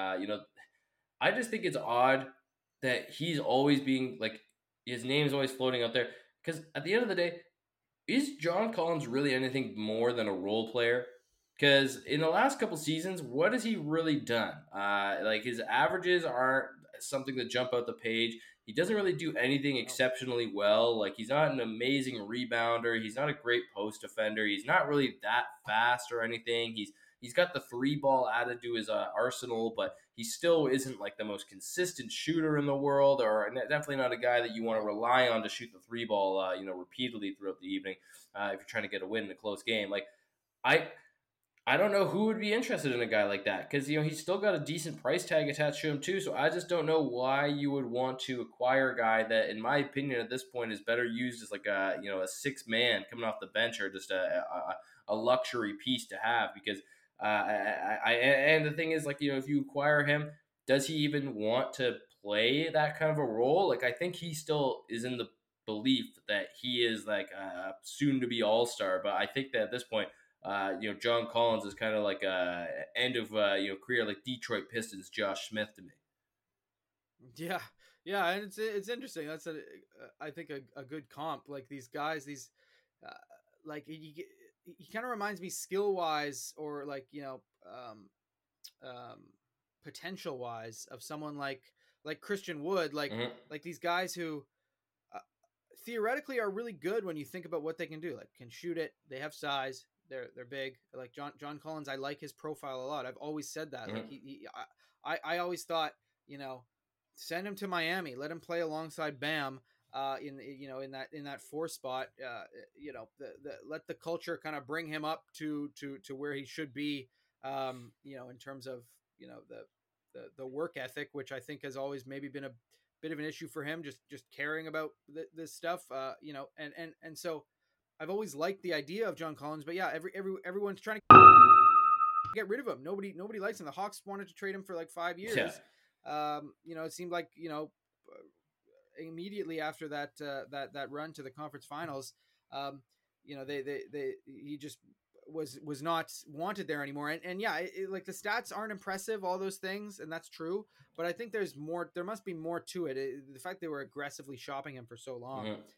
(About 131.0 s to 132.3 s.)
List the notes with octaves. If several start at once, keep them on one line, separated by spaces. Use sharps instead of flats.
D#6 E6